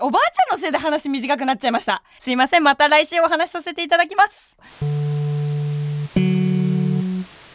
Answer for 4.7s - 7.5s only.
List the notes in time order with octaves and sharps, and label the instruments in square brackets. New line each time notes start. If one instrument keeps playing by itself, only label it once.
[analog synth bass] D3
[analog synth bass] D3 [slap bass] F#3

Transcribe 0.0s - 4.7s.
おばあちゃんのせいで話短くなっちゃいました。すいません。また来週お話しさせていただきます。